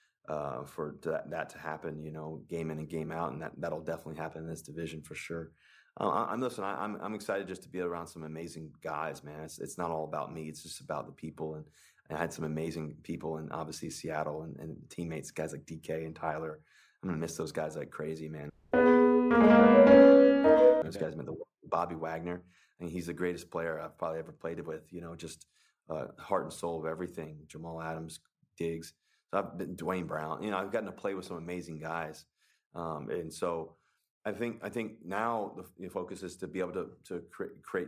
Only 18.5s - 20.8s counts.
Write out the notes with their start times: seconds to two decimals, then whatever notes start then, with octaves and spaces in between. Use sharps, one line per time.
18.73 B3 G#4
19.31 A#3 G#4
19.40 G#3
19.45 A#4
19.50 A#3
19.59 B3
19.73 C#5
19.87 C#4 B4
20.44 D#4 A#4
20.58 B4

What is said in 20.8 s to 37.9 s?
Those Okay. guys meant the. Bobby Wagner. I mean, he's the greatest player I've probably ever played with. You know, just uh, heart and soul of everything. Jamal Adams, Diggs. So I've been Duane Brown. You know, I've gotten to play with some amazing guys, um, and so I think I think now the, focus is to be able to to create, create